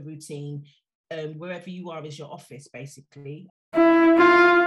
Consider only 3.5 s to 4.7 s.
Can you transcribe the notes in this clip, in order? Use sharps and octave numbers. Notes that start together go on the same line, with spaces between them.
E4
F4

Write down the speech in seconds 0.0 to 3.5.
a routine. Um, wherever you are is your office, basically.